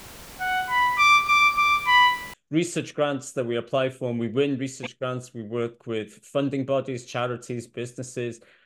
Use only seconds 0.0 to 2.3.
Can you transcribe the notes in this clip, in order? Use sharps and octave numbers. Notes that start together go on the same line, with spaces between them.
F#5
B5
D6
D6
D6
B5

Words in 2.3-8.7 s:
research grants that we apply for and we win research grants. We work with funding bodies charities businesses